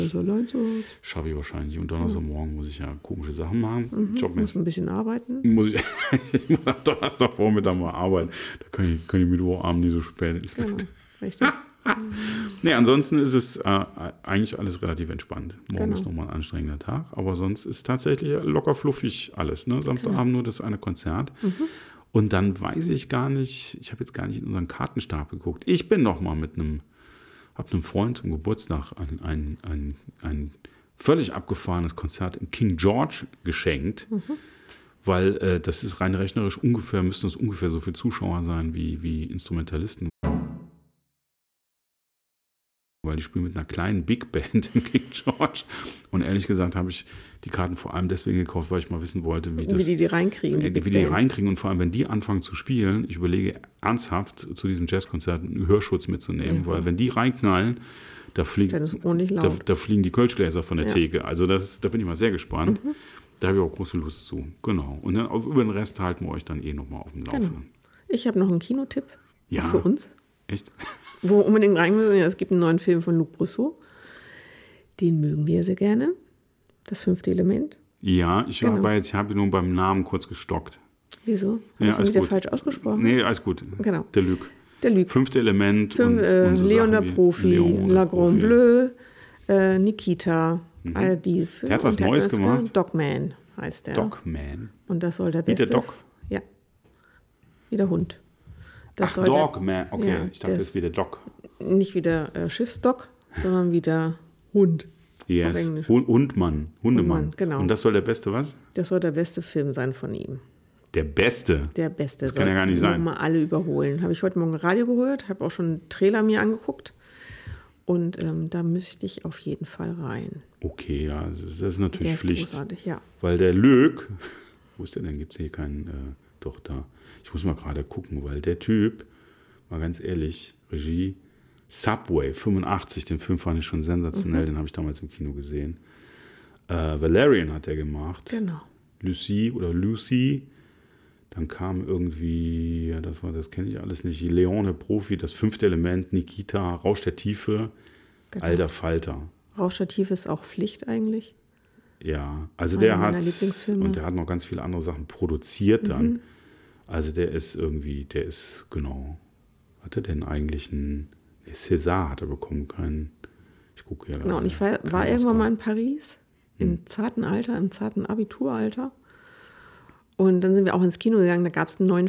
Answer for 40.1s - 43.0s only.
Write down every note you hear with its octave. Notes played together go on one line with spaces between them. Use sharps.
D2 C#3 E3 F3 A3 B3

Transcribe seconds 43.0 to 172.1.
weil die spielen mit einer kleinen Big Band im King George. Und ehrlich gesagt habe ich die Karten vor allem deswegen gekauft, weil ich mal wissen wollte, wie das Wie die die reinkriegen. äh, Big wie die Band. reinkriegen und vor allem, wenn die anfangen zu spielen, ich überlege ernsthaft zu diesem Jazzkonzert einen Hörschutz mitzunehmen, weil wenn die reinknallen, da, ordentlich da, da fliegen die Kölschgläser von der Ja. Mhm. Theke. Also das, ist- da bin ich mal sehr gespannt. Da habe ich auch große Lust zu. Genau. Und dann auf, über den Rest halten wir euch dann eh nochmal auf dem Laufenden. Ich habe noch einen Kinotipp Ja. für uns, Echt? wo unbedingt rein müssen. Ja, es gibt einen neuen Film von Luc Brusseau. Den mögen wir sehr gerne. Das fünfte Element. Ja, ich, Genau. ich habe nur beim Namen kurz gestockt. Wieso? Hast Ja, alles wieder gut. falsch ausgesprochen? Nee, alles gut. Genau. Der Lüg. Der Lüg. Fünfte Element. Fünf, äh, so Leon der wie Profi, Leon La Grande. Bleu, äh, Nikita, all die Filme. Mhm. Der hat was Neues gemacht. Dogman heißt der. Dogman. Und das soll der Wie beste. der Dog? Wie der Hund. Das Ach, der- Dogman. Okay, Ja, ich dachte, das- ist wie der Dog. Nicht wie der äh, Schiffsdock, sondern wie der Hund. Yes. Hund, Hundmann. Hundemann. Hundmann, genau. Und das soll der beste was? Das soll der beste Film sein von ihm. Der beste. Der beste. Das kann ja gar nicht sein. Mal alle überholen. Habe ich heute Morgen Radio gehört, habe auch schon einen Trailer mir angeguckt. Und ähm, da müsste ich auf jeden Fall rein. Okay, ja, das ist, ist natürlich Der ist Pflicht. großartig, ja. Weil der Lüg, wo ist der denn? Gibt es hier keinen, äh, doch da. Ich muss mal gerade gucken, weil der Typ, mal ganz ehrlich, Regie, Subway 85, den Film fand ich schon Mhm. sensationell, den habe ich damals im Kino gesehen. Äh, Valerian hat er gemacht. Genau. Lucy oder Lucy, Dann kam irgendwie, ja, das war, das kenne ich alles nicht, Leone Profi, das fünfte Element, Nikita, Rausch der Tiefe, Genau. Alter Falter. Rauschstativ ist auch Pflicht eigentlich. Ja, also Einer der hat und der hat noch ganz viele andere Sachen produziert dann. Also der ist irgendwie, der ist genau. Hat er denn eigentlich einen nee, César hat er bekommen, keinen. Ich gucke ja. Genau, und ich war, war irgendwann mal in Paris, im zarten Alter, im zarten Abituralter. Und dann sind wir auch ins Kino gegangen, da gab es einen neuen